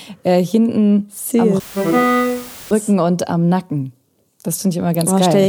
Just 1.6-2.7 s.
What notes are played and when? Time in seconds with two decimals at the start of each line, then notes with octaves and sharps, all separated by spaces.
1.76 G3
1.84 E3
1.92 B3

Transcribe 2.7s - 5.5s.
Rücken und am Nacken. Das finde ich immer ganz Oh, stell, geil.